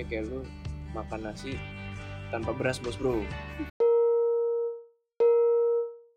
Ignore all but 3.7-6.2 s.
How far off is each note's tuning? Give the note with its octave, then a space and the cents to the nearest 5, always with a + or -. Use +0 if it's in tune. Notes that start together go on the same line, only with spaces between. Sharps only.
A#4 +5
A#4 +10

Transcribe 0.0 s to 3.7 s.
kayak lu makan nasi tanpa beras bos bro.